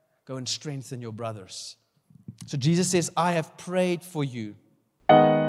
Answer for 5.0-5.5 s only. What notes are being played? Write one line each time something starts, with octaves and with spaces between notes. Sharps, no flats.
D#3 G#3 B3 D#5 F#5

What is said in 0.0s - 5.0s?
go and strengthen your brothers. So Jesus says, I have prayed for you.